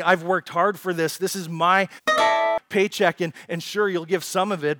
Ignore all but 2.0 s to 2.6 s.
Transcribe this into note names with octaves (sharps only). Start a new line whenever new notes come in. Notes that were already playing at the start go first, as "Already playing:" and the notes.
D#5
E4 A4 D5 E5